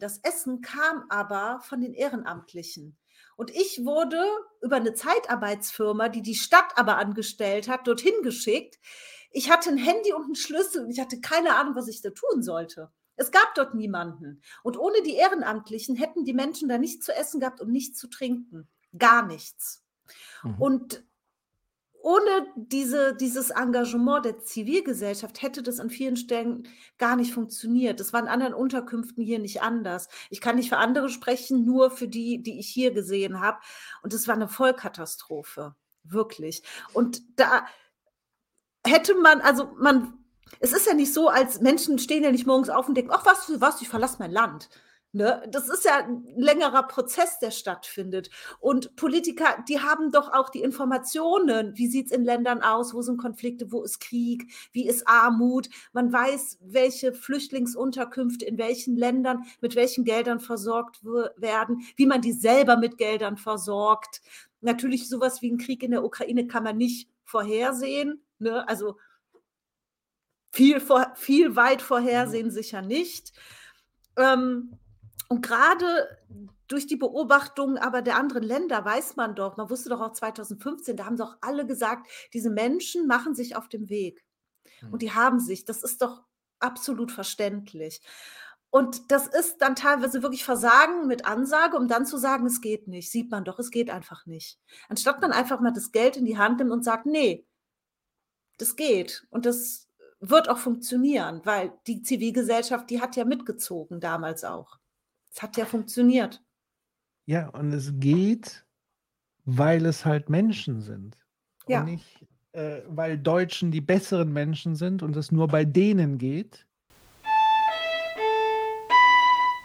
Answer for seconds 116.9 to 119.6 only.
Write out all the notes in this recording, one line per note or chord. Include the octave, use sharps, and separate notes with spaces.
A5
E5
A4
B5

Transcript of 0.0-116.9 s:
Das Essen kam aber von den Ehrenamtlichen. Und ich wurde über eine Zeitarbeitsfirma, die die Stadt aber angestellt hat, dorthin geschickt. Ich hatte ein Handy und einen Schlüssel und ich hatte keine Ahnung, was ich da tun sollte. Es gab dort niemanden. Und ohne die Ehrenamtlichen hätten die Menschen da nichts zu essen gehabt und nichts zu trinken. Gar nichts. Mhm. Und ohne diese, dieses Engagement der Zivilgesellschaft hätte das an vielen Stellen gar nicht funktioniert. Das war in anderen Unterkünften hier nicht anders. Ich kann nicht für andere sprechen, nur für die, die ich hier gesehen habe. Und es war eine Vollkatastrophe. Wirklich. Und da hätte man, also man es ist ja nicht so, als Menschen stehen ja nicht morgens auf und denken, ach was, was, ich verlasse mein Land. Ne? Das ist ja ein längerer Prozess, der stattfindet. Und Politiker, die haben doch auch die Informationen, wie sieht es in Ländern aus, wo sind Konflikte, wo ist Krieg, wie ist Armut. Man weiß, welche Flüchtlingsunterkünfte in welchen Ländern mit welchen Geldern versorgt werden, wie man die selber mit Geldern versorgt. Natürlich sowas wie ein Krieg in der Ukraine kann man nicht vorhersehen. Ne? Also viel, vor, viel weit vorhersehen sicher nicht. Ähm, und gerade durch die Beobachtungen aber der anderen Länder weiß man doch, man wusste doch auch 2015, da haben doch alle gesagt, diese Menschen machen sich auf dem Weg. Und die haben sich, das ist doch absolut verständlich. Und das ist dann teilweise wirklich Versagen mit Ansage, um dann zu sagen, es geht nicht. Sieht man doch, es geht einfach nicht. Anstatt man einfach mal das Geld in die Hand nimmt und sagt, nee, das geht. Und das wird auch funktionieren, weil die Zivilgesellschaft, die hat ja mitgezogen damals auch. Es hat ja funktioniert. Ja, und es geht, weil es halt Menschen sind. Ja. Und nicht, äh, weil Deutschen die besseren Menschen sind und es nur bei denen geht,